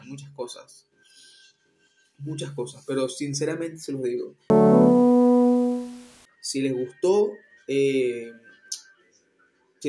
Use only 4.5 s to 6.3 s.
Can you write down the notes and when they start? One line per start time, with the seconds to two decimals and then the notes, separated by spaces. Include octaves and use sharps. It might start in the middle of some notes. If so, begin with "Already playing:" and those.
Already playing: D3 F#3 A3
4.72 B3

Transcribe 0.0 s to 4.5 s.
muchas cosas. Muchas cosas, pero sinceramente se los digo,